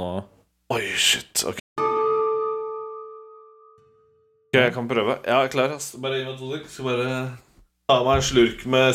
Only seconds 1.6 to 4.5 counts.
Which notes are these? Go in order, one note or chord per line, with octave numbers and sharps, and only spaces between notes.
A4 D6 D#6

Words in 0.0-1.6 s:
å Oi, shit. Ok,